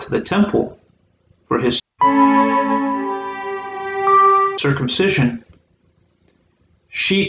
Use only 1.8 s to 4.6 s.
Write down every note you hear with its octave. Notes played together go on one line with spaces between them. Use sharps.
A3 C#4 A4 B5
G4
G4
D6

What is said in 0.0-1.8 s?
to the temple for his